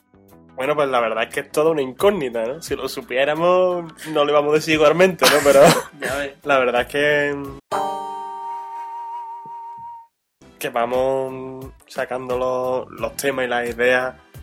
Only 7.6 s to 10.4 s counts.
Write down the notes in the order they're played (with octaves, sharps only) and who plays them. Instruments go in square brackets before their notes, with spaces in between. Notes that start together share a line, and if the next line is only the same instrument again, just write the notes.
[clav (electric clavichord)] D3 G3 G#3 [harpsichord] G4 [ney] A#5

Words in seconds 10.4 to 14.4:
que vamos sacando los, los temas y las ideas